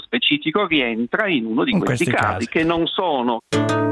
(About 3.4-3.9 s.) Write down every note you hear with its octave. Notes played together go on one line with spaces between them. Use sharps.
A2 D4
D#4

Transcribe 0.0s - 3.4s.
specifico rientra in uno di In questi, questi casi, casi. Che, non sono,